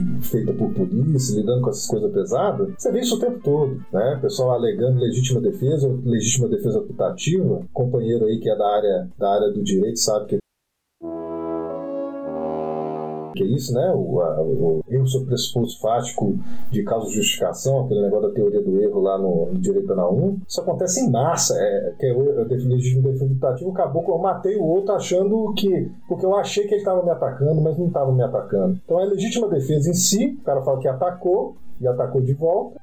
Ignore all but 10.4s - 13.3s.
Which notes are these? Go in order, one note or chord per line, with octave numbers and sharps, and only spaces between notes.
E2 E4
C#4 C#5
D#2